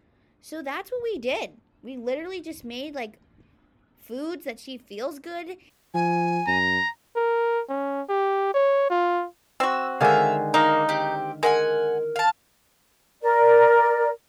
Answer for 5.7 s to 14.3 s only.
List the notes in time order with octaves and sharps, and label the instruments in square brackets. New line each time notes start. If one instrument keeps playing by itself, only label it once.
[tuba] F3 [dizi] G#5
[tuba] F#2 [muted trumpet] A#5
[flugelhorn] A#4
C#4
G4
C#5
F4
[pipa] C4 F#4 [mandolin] E6
[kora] D3 D#3 G#3 [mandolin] E5 F5
[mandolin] A#3 [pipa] D#4 [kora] F5
[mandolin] C4 G4
[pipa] G#3 [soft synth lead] A#4 [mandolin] E5 F#5 G#5
[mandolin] F5 A5
[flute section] A#4 D5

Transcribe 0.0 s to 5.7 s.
So that's what we did. We literally just made like foods that she feels good.